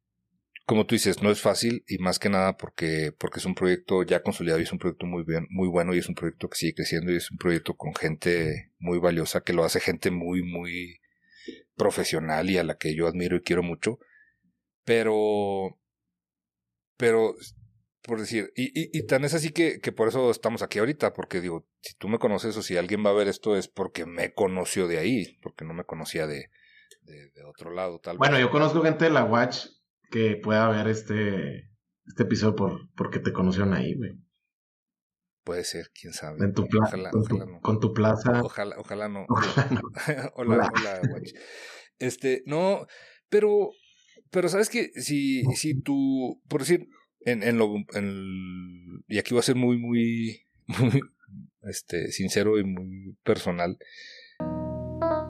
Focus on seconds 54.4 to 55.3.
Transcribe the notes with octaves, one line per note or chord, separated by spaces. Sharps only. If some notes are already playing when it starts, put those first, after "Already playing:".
Already playing: E2 B2 F#3 D#4
E4
D#4